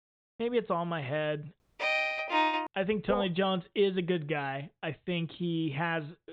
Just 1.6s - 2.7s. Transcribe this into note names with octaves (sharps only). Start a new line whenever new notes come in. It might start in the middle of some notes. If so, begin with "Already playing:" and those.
D#5 G5
D#4 F4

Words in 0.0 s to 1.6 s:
maybe it's all in my head.